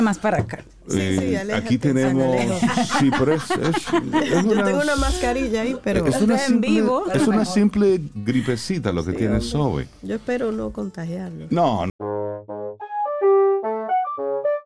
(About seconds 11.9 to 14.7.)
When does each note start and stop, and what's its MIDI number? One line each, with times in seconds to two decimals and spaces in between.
12.00 12.35 44
12.48 12.68 44
12.80 13.02 80
13.05 13.21 74
13.22 13.56 67
13.63 13.84 57
13.89 14.03 78
14.05 14.15 86
14.18 14.38 49
14.44 14.56 74